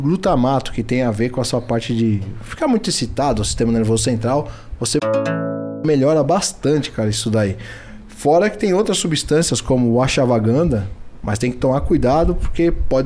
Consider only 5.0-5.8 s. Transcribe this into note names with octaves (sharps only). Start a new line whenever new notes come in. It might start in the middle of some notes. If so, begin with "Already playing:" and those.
A2
C#4
E3